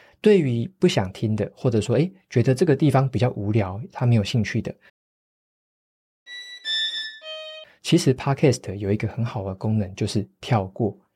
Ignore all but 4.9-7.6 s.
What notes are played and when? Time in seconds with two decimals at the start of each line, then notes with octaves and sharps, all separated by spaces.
6.28 B6
6.65 A6 A#6
7.23 D#5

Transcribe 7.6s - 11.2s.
其实 Podcast 有一个很好的功能，就是跳过。